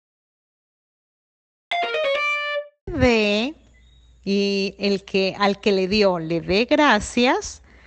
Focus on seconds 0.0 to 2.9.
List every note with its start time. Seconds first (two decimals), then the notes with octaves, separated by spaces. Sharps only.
1.72 F5
1.83 A#4
1.94 D#5
2.05 C#5
2.16 D5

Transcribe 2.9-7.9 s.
dé y el que al que le dio le dé gracias,